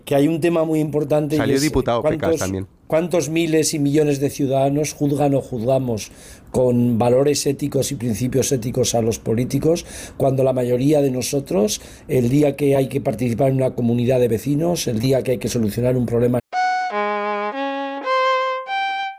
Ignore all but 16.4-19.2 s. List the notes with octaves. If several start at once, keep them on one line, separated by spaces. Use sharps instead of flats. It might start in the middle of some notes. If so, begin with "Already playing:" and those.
F#5
G#3
C#4
C5
G5